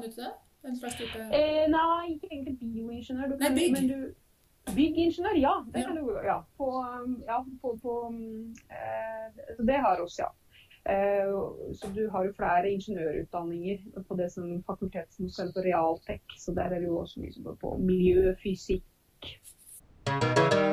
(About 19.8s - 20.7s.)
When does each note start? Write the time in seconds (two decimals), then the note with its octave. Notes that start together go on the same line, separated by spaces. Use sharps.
20.07 C#3
20.21 B2 D#3
20.36 C#3 E3
20.51 D#3 G3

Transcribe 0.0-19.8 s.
du ikke det? Eh, nei, ikke egentlig bioingeniør. Du Nei, bygg. Men du, byggingeniør, ja. Det Ja. kan du ja. På, um, ja, på, på um, eh, Det har oss, ja. Eh, så du har jo flere ingeniørutdanninger på det som fakultet som kaller på realtek. Så der er det jo også mye som går på miljøfysikk,